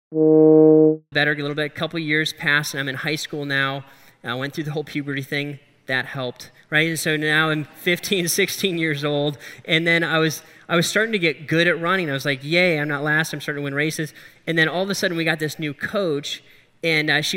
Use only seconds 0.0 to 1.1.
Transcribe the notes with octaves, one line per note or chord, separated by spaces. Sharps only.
D#3